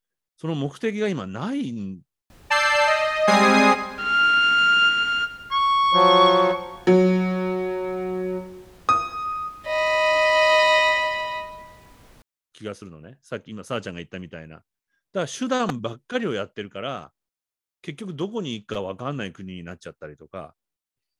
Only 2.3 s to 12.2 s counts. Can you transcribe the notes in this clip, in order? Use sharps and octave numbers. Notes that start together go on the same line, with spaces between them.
D5 A5 E6 G6 C7
D#5
G3 G#3 C4 G#5 D#6 C7
F6
C#6
F3 F#3
F#3
D#6
D#5 B5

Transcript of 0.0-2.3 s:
その目的が今ない